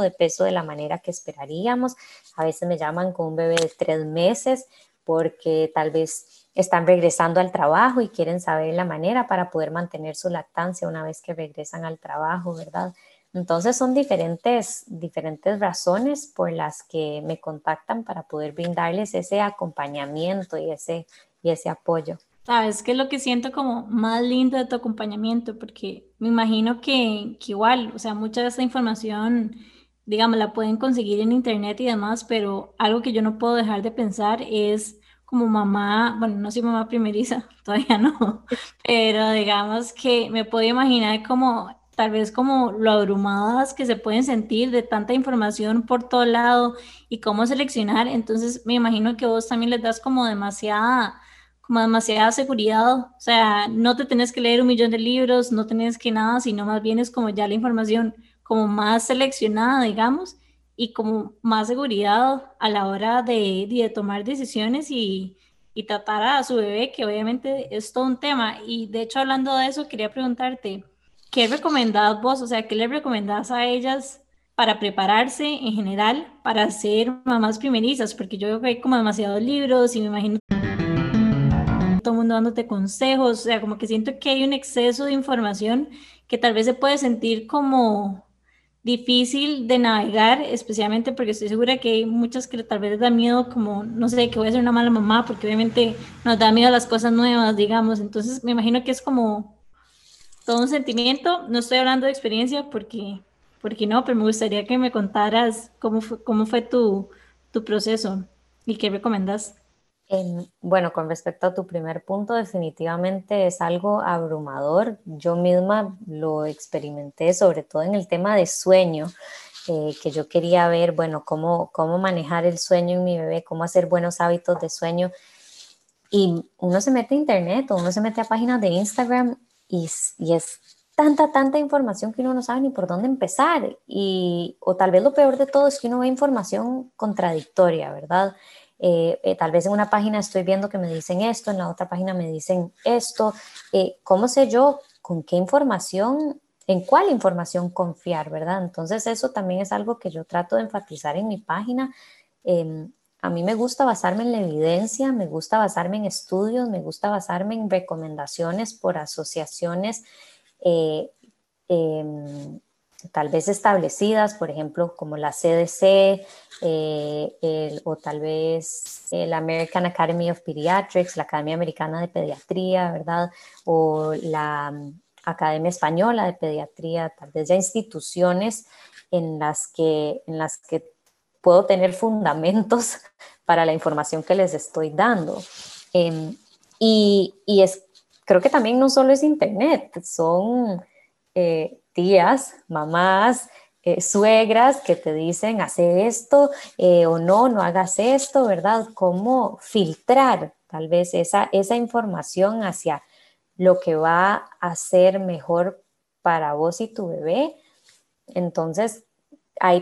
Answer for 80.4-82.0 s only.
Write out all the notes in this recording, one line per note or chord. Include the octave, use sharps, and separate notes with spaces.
G3
G2
E3
C3
A3
C#3
D#2
A1
F#3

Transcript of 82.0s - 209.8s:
todo el mundo dándote consejos, o sea, como que siento que hay un exceso de información que tal vez se puede sentir como difícil de navegar, especialmente porque estoy segura que hay muchas que tal vez les da miedo, como, no sé, que voy a ser una mala mamá, porque obviamente nos da miedo las cosas nuevas, digamos. Entonces, me imagino que es como todo un sentimiento. No estoy hablando de experiencia porque, porque no, pero me gustaría que me contaras cómo fue, cómo fue tu, tu proceso y qué recomendas bueno, con respecto a tu primer punto, definitivamente es algo abrumador. Yo misma lo experimenté, sobre todo en el tema de sueño, eh, que yo quería ver, bueno, cómo, cómo manejar el sueño en mi bebé, cómo hacer buenos hábitos de sueño. Y uno se mete a internet o uno se mete a páginas de Instagram y, y es tanta, tanta información que uno no sabe ni por dónde empezar. Y, o tal vez lo peor de todo es que uno ve información contradictoria, ¿verdad? Eh, eh, tal vez en una página estoy viendo que me dicen esto, en la otra página me dicen esto. Eh, ¿Cómo sé yo con qué información, en cuál información confiar, verdad? Entonces eso también es algo que yo trato de enfatizar en mi página. Em, a mí me gusta basarme en la evidencia, me gusta basarme en estudios, me gusta basarme en recomendaciones por asociaciones em, tal vez establecidas, por ejemplo, como la CDC eh, o tal vez la American Academy of Pediatrics, la Academia Americana de Pediatría, ¿verdad? O la mm, Academia Española de Pediatría, tal vez ya instituciones en las que, en las que puedo tener fundamentos para la información que les estoy dando. Em, y, y, es, creo que también no solo es Internet, son eh, tías, mamás, eh, suegras que te dicen, hace esto eh, o no, no hagas esto, ¿verdad? ¿Cómo filtrar tal vez esa, esa información hacia lo que va a ser mejor para vos y tu bebé? Entonces, hay,